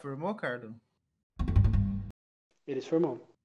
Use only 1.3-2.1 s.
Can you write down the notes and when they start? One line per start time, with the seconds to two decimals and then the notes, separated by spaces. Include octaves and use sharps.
1.39 E2
1.48 F2
1.56 G2
1.64 A2
1.73 G2